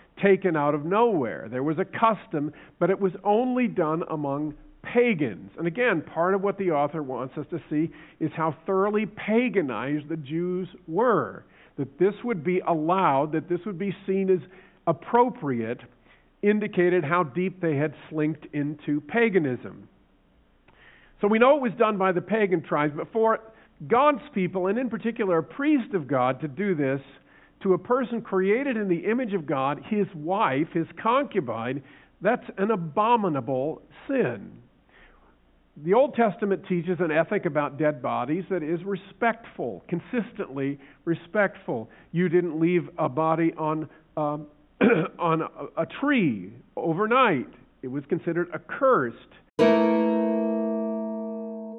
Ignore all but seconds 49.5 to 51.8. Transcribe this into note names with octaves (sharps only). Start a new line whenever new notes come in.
A3 A#3 E4 A#4 B4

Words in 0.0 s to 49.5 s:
taken out of nowhere. There was a custom, but it was only done among pagans. And again, part of what the author wants us to see is how thoroughly paganized the Jews were. That this would be allowed, that this would be seen as appropriate, indicated how deep they had slinked into paganism. So we know it was done by the pagan tribes, but for God's people, and in particular a priest of God, to do this to a person created in the image of God, his wife, his concubine, that's an abominable sin. The Old Testament teaches an ethic about dead bodies that is respectful, consistently respectful. You didn't leave a body on, um, on a, a tree overnight, it was considered accursed.